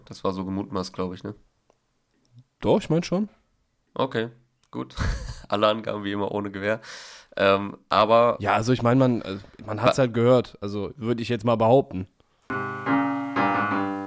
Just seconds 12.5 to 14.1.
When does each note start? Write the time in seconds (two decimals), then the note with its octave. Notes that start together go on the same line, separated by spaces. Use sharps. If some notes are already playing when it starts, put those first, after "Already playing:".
Already playing: G#2 C3
12.86 A#2 C#3
13.36 G2 A#2
13.54 G#2
13.71 G2